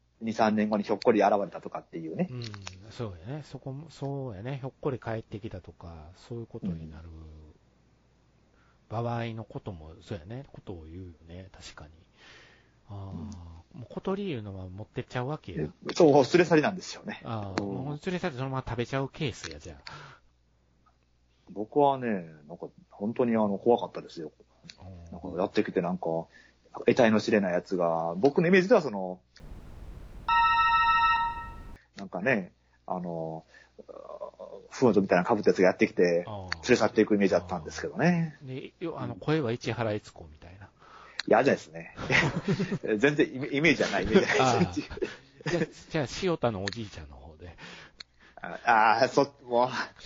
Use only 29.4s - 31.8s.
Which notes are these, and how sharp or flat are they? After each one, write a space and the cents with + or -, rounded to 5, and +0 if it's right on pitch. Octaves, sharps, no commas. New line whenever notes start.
A#5 +0 E6 +0